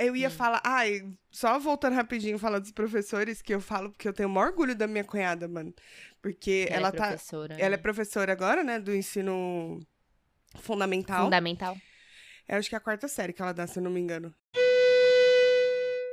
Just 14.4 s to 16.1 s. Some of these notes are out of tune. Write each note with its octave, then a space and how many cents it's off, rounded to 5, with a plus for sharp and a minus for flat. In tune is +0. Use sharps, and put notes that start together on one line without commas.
B4 +20